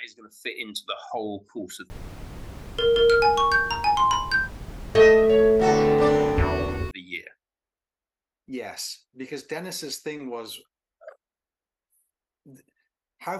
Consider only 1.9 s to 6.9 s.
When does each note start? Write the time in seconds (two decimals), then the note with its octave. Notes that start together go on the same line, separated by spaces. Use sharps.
2.79 A#4
2.96 A#4
3.10 F6
3.22 G#5
3.37 C#6
3.52 G6
3.71 A#5
3.84 G#5
3.97 C6
4.11 B5
4.32 G6
4.95 A3 D#5 E5
5.29 C#5
5.59 E2 D3 B3 C4 F#4 A4
5.98 F#2 D4 D5
6.38 E2 F#4